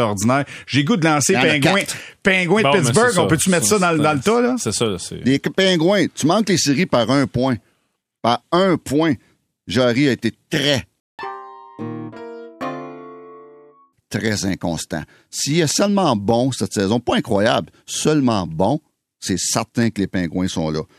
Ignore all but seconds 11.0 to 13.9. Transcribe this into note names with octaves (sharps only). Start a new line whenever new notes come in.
G4 A5 A#5 C6
A#2 D#3
A#3 E4 A#4
D3 C4 F4 D5 D#5 C#6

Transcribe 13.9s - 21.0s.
très inconstant. S'il est seulement bon cette saison, pas incroyable, seulement bon, c'est certain que les Pingouins sont là.